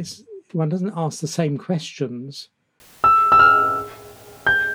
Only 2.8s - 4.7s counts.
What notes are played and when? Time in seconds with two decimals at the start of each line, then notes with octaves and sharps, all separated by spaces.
3.04 E6
3.32 E6
3.39 F6
4.47 G6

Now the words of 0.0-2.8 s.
it's one doesn't ask the same questions